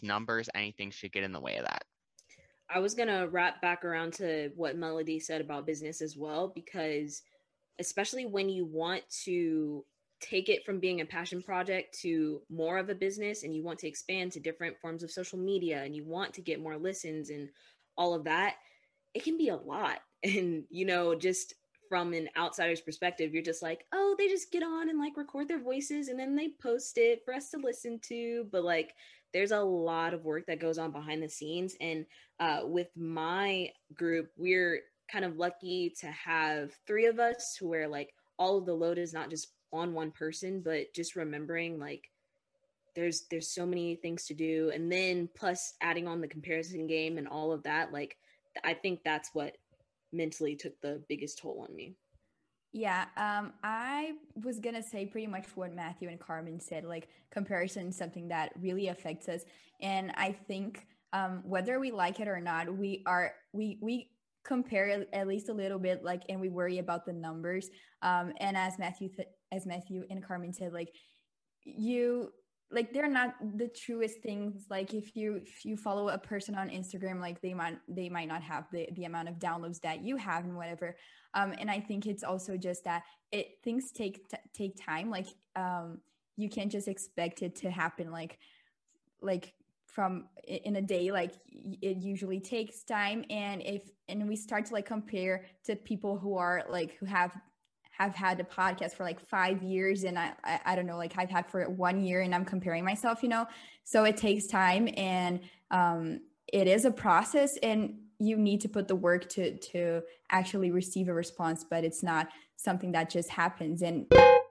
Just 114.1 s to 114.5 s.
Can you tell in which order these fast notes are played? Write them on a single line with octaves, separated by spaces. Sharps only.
B4 C5 G#5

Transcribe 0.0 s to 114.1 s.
numbers anything should get in the way of that. I was going to wrap back around to what melody said about business as well because especially when you want to take it from being a passion project to more of a business and you want to expand to different forms of social media and you want to get more listens and all of that it can be a lot. And you know just from an outsider's perspective you're just like oh they just get on and like record their voices and then they post it for us to listen to. But like there's a lot of work that goes on behind the scenes. And uh, with my group we're kind of lucky to have three of us where like all of the load is not just on one person but just remembering like there's there's so many things to do. And then plus adding on the comparison game and all of that like i think that's what mentally took the biggest toll on me. Yeah um i was gonna say pretty much what matthew and carmen said like comparison is something that really affects us. And i think um whether we like it or not we are we we compare at least a little bit like and we worry about the numbers. Um and as matthew th- as matthew and carmen said like you like they're not the truest things. Like if you if you follow a person on instagram like they might they might not have the, the amount of downloads that you have and whatever. Um and i think it's also just that it things take t- take time. Like um you can't just expect it to happen like like from in a day. Like it usually takes time. And if and we start to like compare to people who are like who have have had a podcast for like five years and I, I, I don't know like i've had for one year and i'm comparing myself you know? So it takes time and um it is a process and you need to put the work to to actually receive a response but it's not something that just happens. And